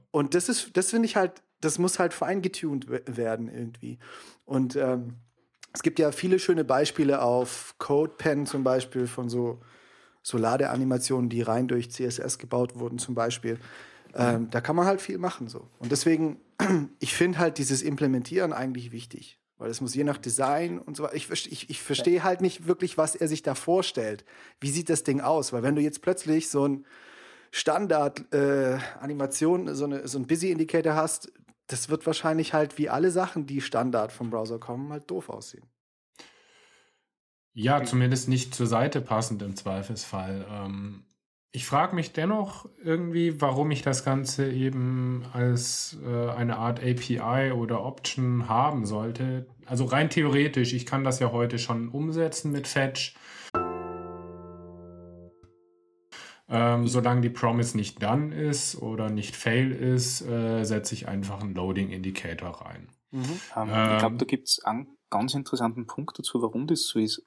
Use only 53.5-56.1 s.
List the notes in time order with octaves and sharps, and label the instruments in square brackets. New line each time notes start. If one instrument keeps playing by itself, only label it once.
[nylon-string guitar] F2 F#4 [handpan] F4 A4 [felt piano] E6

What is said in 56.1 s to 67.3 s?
Ähm, solange die Promise nicht done ist oder nicht fail ist, äh, setze ich einfach einen Loading Indicator rein. Mhm. Ähm, ich glaube, da gibt es einen ganz interessanten Punkt dazu, warum das so ist.